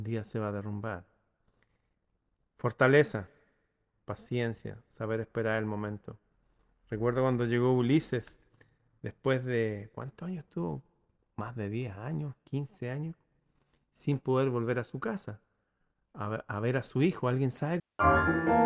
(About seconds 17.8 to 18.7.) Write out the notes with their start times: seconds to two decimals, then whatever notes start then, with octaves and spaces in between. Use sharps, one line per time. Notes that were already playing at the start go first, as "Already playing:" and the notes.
17.99 D#2 C#4 C6 D6 F6
18.13 F6 G#6 A6
18.27 E3
18.46 E3 A#3 B3 A5